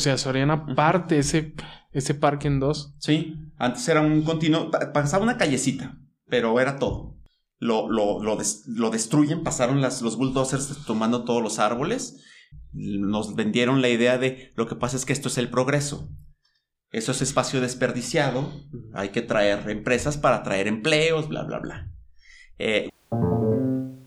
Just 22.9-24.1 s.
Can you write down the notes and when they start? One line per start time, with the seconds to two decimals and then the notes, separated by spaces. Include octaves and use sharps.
23.12 A#2
23.22 F2
23.32 A#2
23.41 A2
23.51 C3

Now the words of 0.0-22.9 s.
sea, Soriana parte ese, ese parque en dos. Sí, antes era un continuo, pa- pasaba una callecita, pero era todo. Lo, lo, lo, des- lo destruyen, pasaron las, los bulldozers tomando todos los árboles. Nos vendieron la idea de lo que pasa es que esto es el progreso. Eso es espacio desperdiciado. Hay que traer empresas para traer empleos, bla, bla, bla. Eh,